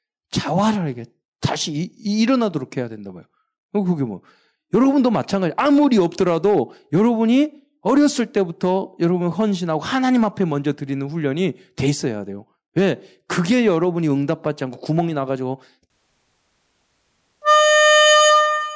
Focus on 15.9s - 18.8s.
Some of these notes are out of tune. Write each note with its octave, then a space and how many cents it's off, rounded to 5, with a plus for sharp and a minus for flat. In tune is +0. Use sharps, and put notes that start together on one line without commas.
D#5 -45